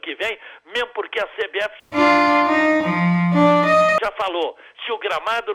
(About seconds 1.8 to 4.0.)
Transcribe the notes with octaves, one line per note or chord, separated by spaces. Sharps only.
D4 F4
D#4
F3
D4
D#5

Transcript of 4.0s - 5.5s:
já falou. Se o gramado